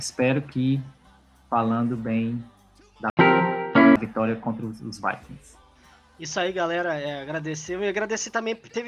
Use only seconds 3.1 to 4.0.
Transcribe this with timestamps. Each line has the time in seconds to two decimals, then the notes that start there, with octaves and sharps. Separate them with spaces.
3.19 F3 C4 G4 A#4
3.75 A#3 C#4 E4